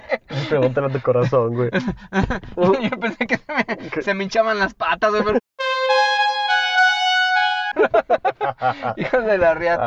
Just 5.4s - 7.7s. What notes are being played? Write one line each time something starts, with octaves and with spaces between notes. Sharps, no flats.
C5
G#5
G#5
F#5
F#5
G#5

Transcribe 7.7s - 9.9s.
pero- Hijos de la riata.